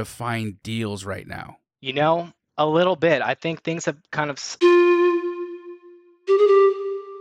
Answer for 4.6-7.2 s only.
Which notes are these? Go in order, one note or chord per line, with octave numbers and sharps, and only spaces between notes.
F4
G4
G#4
G4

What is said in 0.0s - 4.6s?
find deals right now? You know, A little bit. I think things have kind of